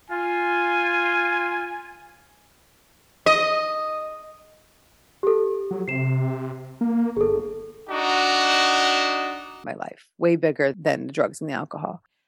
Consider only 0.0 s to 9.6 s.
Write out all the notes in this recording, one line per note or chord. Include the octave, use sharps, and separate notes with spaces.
F4 G#5
D#5
G4 A4
F#3
C3 C7 E7
A#3
G1 G#4 A4
D4 D#4 F#4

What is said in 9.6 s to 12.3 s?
my life, way bigger than the drugs and the alcohol.